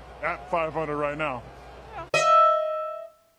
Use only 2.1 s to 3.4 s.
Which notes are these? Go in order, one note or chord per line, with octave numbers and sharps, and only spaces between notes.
D#5 E5